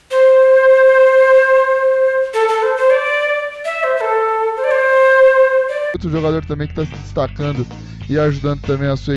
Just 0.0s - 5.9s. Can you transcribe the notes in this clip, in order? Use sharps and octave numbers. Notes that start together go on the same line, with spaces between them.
C5
A4
A4
C5
C5
D5
E5
C5
C5
A4
C5
D5
C5
D5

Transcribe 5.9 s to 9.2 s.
Outro jogador também que está se destacando e ajudando também a sua